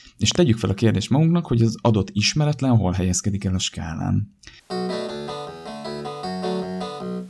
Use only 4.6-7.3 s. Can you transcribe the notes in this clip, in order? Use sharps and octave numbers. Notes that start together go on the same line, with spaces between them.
B1 F#4
B2 A3 D4 E4
D2 D4
D3 B3 D4
E2
D3 A3
D2 E4
D3 B3
F#2 F#4
D3 F#3 A3 D4
F#2
D3 B3 D4
B1